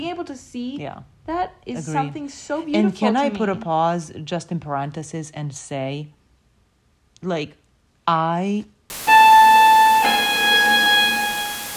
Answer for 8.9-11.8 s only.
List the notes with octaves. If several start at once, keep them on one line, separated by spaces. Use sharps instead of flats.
A5
G#5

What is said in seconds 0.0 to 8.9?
being able to see Yeah. that is Agreed. something so beautiful. And can I put a pause just in parenthesis and say, like, I